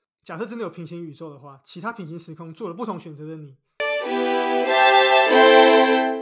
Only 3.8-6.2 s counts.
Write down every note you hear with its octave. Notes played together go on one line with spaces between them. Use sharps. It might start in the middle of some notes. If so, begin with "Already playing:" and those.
Already playing: A4 D5
B3 E4 G4 B4
G4 C5 E5 A5
C4 E4 A4 C5 G5